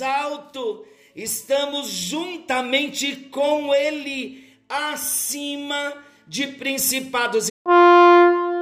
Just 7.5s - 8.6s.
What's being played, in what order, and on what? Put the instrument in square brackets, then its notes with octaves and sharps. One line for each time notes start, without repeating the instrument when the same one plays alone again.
[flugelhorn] F4